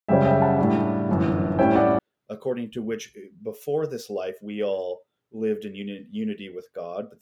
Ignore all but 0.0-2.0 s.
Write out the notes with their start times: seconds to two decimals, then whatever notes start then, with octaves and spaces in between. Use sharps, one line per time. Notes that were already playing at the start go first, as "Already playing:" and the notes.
0.09 F#2 C#3 G3 C#4 E5 G5
0.25 E5 G5
0.42 F#5 A5
0.58 A2 G3 D4
1.09 G1 F#2 E3
1.59 A2 G3 C#4 E4 E5 G5
1.75 D5 F#5